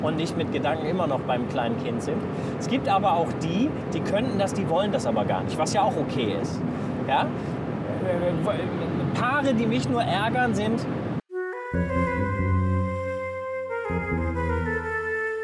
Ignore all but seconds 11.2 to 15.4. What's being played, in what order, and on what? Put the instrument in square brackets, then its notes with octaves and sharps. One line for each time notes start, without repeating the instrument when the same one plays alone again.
[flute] F#4
B4
[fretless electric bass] F2 [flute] C#5
[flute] C5
[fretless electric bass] F2
[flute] B4
[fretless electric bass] G2
[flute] C5
[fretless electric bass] F#2
[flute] A#4
[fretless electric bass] F2 [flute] G#4
[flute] G#4
[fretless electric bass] E2
[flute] C5
B4
A#4
A4
A4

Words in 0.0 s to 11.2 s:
und nicht mit Gedanken immer noch beim kleinen Kind sind. Es gibt aber auch die, die könnten das, die wollen das aber gar nicht, was ja auch okay ist. Ja? Paare, die mich nur ärgern, sind,